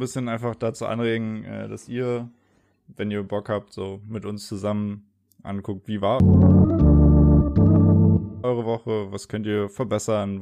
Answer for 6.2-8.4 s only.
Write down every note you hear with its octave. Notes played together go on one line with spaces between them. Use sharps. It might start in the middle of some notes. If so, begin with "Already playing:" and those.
Already playing: F#2 D3 F#3 A3
C4
C#4
D4
D#4
E4
D2 D3 F3 A3 D4
G2 E3 A3 D4
D#4
D4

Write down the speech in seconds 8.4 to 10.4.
eure Woche, was könnt ihr verbessern,